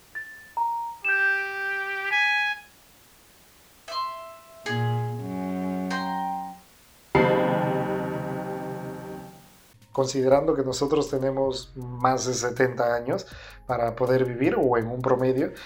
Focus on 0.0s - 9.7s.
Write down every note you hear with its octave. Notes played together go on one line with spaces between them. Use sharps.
A6
A#5
G4 G6 E7
G#5 B6
E5 C6
A#2 G#4
F#2
G5 A#5 C6
F#1 D#2 C3 A5 B5 C7